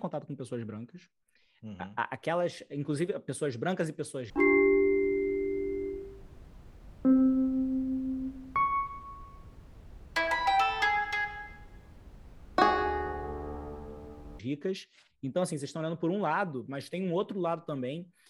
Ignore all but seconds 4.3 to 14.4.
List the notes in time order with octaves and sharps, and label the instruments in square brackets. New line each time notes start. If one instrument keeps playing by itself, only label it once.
[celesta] D4 F4 G4 C7
[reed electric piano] C4
C#6
[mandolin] E4
B5
G5
A4
G#4
G#4
[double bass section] D2 [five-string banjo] F#4 G#4